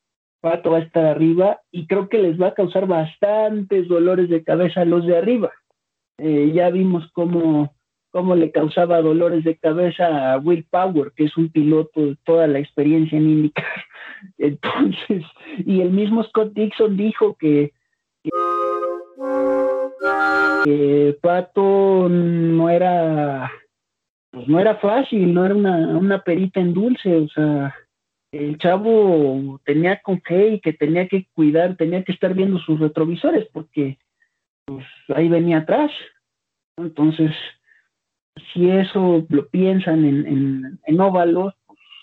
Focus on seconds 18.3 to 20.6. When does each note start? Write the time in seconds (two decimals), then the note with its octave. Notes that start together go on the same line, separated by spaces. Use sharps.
18.32 F4 G#4 C5 D#6
19.16 C#4 G4 C5
20.01 D#4 G4 C#5 F6
20.19 F6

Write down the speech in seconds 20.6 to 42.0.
Pato no era, pues no era fácil, no era una, una perita en dulce, o sea, el chavo tenía con fe y que tenía que cuidar, tenía que estar viendo sus retrovisores porque pues ahí venía atrás. Entonces, si eso lo piensan en, en, en óvalos,